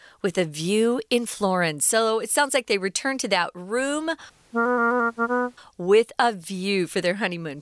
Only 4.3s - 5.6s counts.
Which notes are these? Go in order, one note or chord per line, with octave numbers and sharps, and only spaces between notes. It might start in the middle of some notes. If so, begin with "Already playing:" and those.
A#3
B3
A#3
B3
A#3
A#3
B3